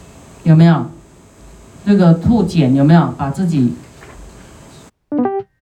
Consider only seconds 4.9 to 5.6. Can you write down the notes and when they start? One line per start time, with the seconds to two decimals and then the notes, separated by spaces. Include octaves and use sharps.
5.12 D4
5.18 B3
5.25 G4